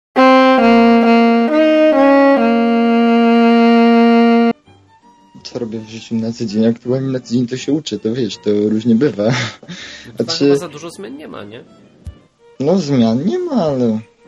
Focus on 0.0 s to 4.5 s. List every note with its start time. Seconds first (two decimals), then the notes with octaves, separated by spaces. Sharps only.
0.16 C4
0.61 A#3
1.06 A#3
1.51 D#4
1.95 C#4
2.40 A#3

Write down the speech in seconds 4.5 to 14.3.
Co robię w życiu na co dzień? Aktualnie na co dzień to się uczę, to wiesz, to różnie bywa. A czy- chyba za dużo zmian nie ma, nie? No zmian nie ma, ale